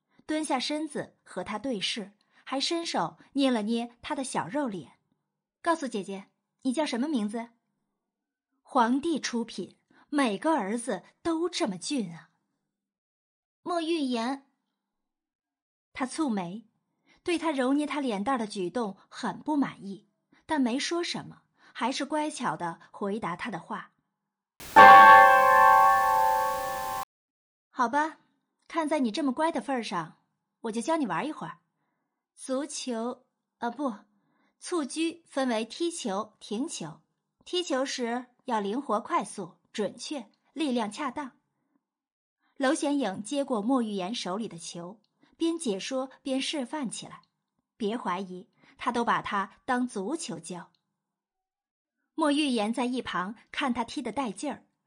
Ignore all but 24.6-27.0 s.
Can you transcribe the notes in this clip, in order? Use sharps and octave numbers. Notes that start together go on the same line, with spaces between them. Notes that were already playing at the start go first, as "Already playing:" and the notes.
C5 C#5 G5 A5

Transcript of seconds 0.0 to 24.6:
蹲下身子和他对视，还伸手捏了捏他的小肉脸，告诉姐姐：“你叫什么名字？”皇帝出品，每个儿子都这么俊啊。莫玉言，他蹙眉，对他揉捏他脸蛋的举动很不满意，但没说什么，还是乖巧的回答他的话。